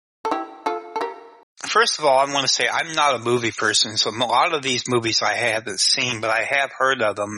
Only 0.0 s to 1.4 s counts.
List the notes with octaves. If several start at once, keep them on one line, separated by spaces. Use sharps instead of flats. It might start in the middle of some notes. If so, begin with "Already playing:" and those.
A4
E4 G4
F4 A4
A4
G4 A#4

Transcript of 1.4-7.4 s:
First of all, I want to say I'm not a movie person, so a lot of these movies I haven't seen, but I have heard of them.